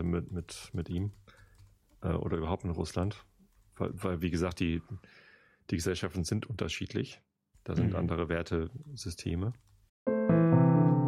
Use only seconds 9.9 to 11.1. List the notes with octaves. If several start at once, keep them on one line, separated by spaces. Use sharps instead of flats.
A3 C5
E3
C3
D3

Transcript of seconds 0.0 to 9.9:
mit, mit, mit ihm äh, oder überhaupt in Russland. Weil, weil, wie gesagt, die, die Gesellschaften sind unterschiedlich. Da sind mhm. andere Wertesysteme.